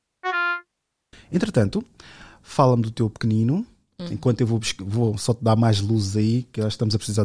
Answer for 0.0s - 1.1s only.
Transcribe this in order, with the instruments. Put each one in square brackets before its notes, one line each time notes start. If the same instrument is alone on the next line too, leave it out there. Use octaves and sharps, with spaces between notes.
[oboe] F#4
F4